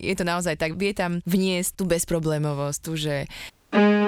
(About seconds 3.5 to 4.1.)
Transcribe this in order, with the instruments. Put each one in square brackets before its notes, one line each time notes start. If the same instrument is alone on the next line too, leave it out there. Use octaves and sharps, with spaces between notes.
[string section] G#3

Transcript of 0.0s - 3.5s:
Je to naozaj tak, vie tam vniesť tú bezproblémovosť, tú, že